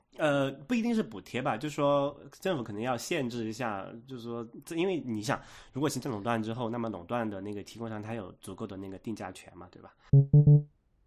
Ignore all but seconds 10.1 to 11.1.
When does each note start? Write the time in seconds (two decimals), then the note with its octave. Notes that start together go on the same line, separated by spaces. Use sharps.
10.13 C#3
10.33 D3
10.47 D3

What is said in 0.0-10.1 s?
呃，不一定是补贴吧，就是说政府可能要限制一下，就是说，这因为你想，如果形成垄断之后，那么垄断的那个提供商他有足够的那个定价权嘛，对吧？